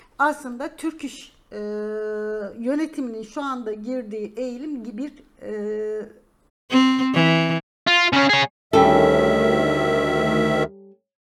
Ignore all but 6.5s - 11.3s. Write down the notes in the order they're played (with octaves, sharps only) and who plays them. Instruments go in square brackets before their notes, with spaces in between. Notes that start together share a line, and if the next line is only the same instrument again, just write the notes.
[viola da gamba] C4
E3
[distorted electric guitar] F4
C#3 C#4
G#4 C#5
[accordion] D2 D#3 E5 [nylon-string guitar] G3 C#4 A4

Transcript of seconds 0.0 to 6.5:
aslında Türk İş e, yönetiminin şu anda girdiği eğilim gibi bir e,